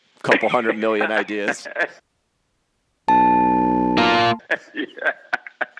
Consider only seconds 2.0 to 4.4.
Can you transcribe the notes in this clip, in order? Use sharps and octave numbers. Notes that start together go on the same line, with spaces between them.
B1 A5
A#3 F4